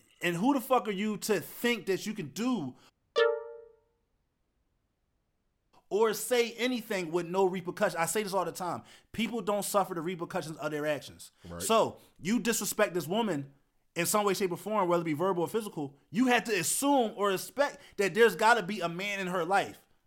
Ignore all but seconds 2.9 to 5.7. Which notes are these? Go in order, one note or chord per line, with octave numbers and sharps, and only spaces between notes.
A4 A#4 D5